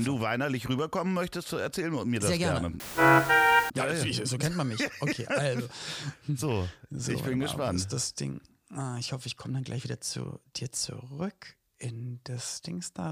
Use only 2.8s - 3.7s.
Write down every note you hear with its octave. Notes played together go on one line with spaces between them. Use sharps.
C#3 E4 B4
A#4 G5 A#5